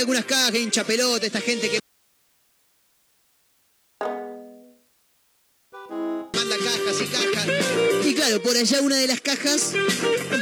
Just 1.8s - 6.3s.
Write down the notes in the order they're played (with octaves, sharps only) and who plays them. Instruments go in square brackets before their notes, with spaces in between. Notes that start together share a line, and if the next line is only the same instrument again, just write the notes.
[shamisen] G#3 A3 B3
[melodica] G4 B4
[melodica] G#3 C4 G#4 [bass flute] E4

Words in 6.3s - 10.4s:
manda cajas y cajas. Y claro, por allá una de las cajas, un